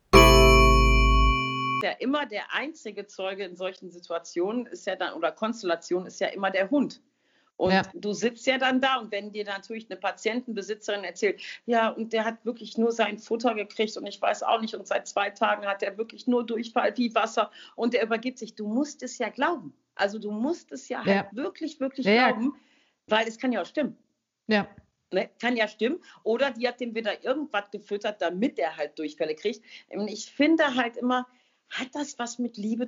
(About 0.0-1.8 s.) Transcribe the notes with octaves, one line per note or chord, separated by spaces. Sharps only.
G#1 C3 A3 E4 C#6 D7 F#7